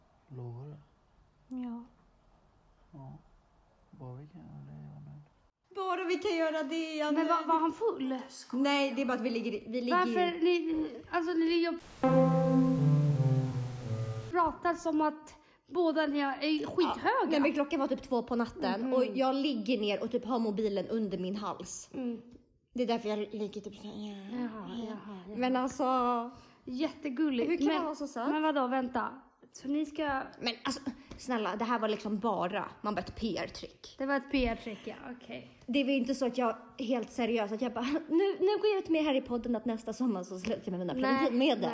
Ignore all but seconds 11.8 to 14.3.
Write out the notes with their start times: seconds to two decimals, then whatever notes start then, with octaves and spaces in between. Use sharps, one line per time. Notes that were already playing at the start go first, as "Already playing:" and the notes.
12.03 E3 C4
12.76 D3
13.13 C3
13.49 B2
13.84 A2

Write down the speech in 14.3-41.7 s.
pratar som att båda ni är skithöga? Nej men klockan var typ två på natten och jag ligger ner och typ har mobilen under min hals. Mm. Det är därför jag ligger typ såhär. Ja. Jaha, jaha, jaha. Men alltså. Jättegulligt. Hur kan men, man vara så söt? Men vadå, vänta. Så ni ska... Men alltså snälla, det här var liksom bara, man bara ett PR-trick. Det var ett PR-trick, ja. Okej. Det var inte så att jag helt seriöst att jag bara, nu, nu går jag ut med här i podden att nästa sommar så slutar jag med mina preventivmedel.